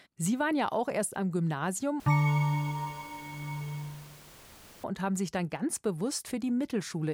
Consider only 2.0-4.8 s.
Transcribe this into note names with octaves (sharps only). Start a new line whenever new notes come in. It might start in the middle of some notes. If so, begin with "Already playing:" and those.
D3 A#5 C#7